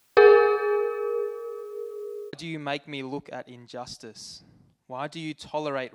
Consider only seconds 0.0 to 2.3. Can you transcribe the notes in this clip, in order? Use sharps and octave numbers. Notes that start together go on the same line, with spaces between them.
G#4 A#4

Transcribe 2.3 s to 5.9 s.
do you make me look at injustice? Why do you tolerate